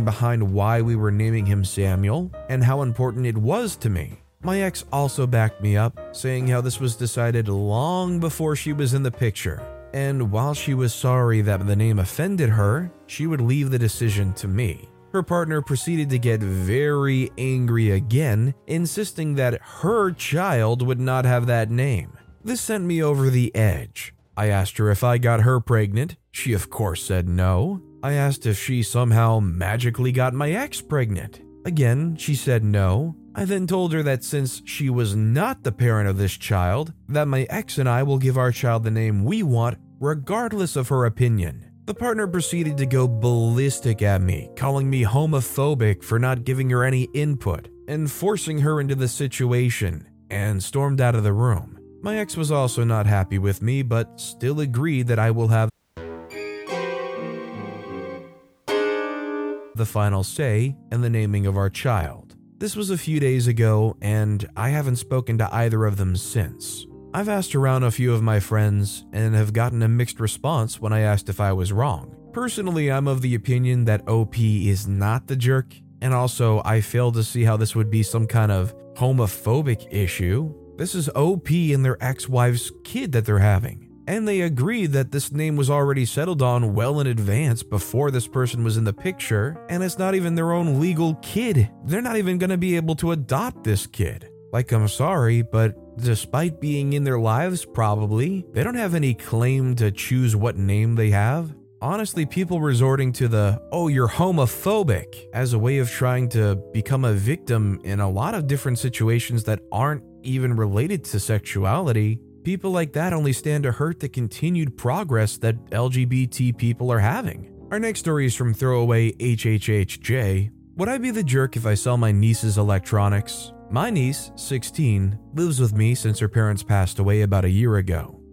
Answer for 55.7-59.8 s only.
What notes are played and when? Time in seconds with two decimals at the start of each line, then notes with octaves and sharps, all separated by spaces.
55.97 E2
56.30 D#4 G#4 D7
56.67 F3 F#4 G4 B4 C5 C#6
57.13 E3 A#3
57.52 G#2 E3 F3
57.87 F#2
58.68 D4 D#4 G#4 C5